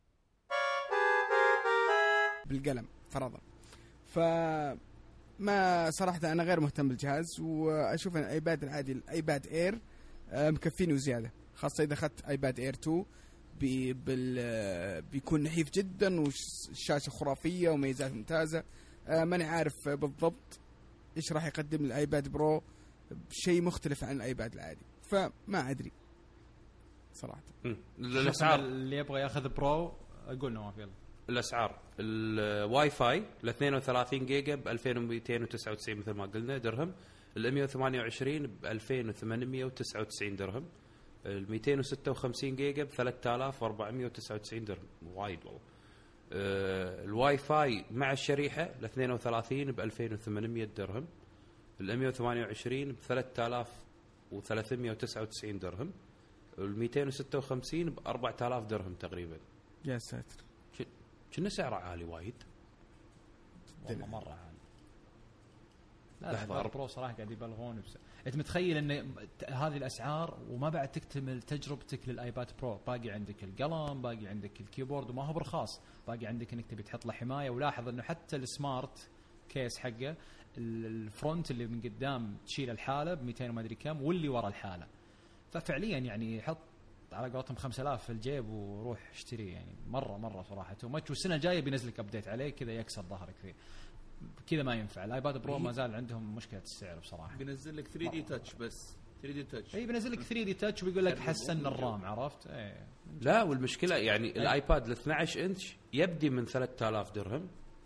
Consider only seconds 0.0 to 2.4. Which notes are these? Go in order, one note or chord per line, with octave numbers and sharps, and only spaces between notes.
C#5 D5 F5 B5 C#6
G4 G#4 B4 A5
G4 G#4 A#4 C5
G4 A#4
G#4 E5 B5